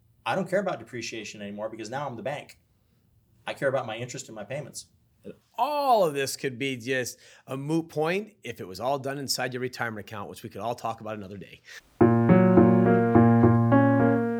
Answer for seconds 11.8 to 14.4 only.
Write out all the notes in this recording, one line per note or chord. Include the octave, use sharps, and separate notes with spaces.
A#2
F#3
A#2
A#3
A#2
A#2
C#4
A#3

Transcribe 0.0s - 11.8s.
I don't care about depreciation anymore because now I'm the bank. I care about my interest and my payments. All of this could be just a moot point if it was all done inside your retirement account, which we could all talk about another day.